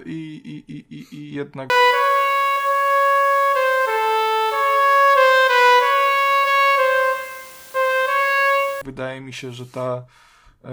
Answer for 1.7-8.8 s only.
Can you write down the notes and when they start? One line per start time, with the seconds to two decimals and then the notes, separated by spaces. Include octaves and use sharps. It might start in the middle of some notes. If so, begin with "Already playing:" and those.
Already playing: B4
1.93 C#5
2.58 C#5
3.55 C5
3.87 A4
4.52 C#5
5.16 C5
5.49 B4
5.81 C#5
6.46 C#5
6.78 C5
7.75 C5
8.07 C#5